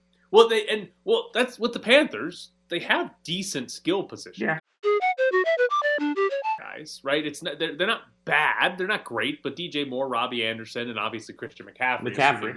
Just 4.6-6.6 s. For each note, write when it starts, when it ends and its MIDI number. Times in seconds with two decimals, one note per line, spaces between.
4.84 4.97 68
5.01 5.11 78
5.18 5.29 72
5.32 5.42 66
5.45 5.55 76
5.58 5.65 71
5.70 5.82 86
5.83 5.97 74
5.99 6.12 62
6.16 6.29 67
6.30 6.42 73
6.43 6.52 81